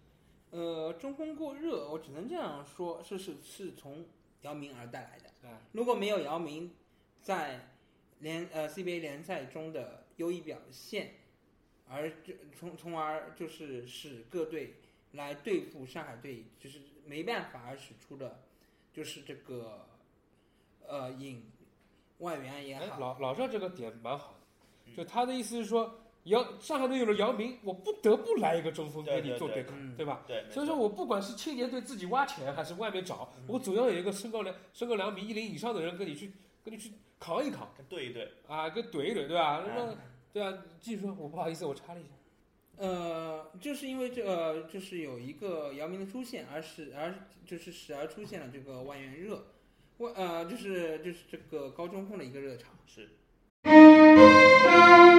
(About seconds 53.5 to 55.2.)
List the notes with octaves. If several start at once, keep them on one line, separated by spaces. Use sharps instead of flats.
D#4
C5
F4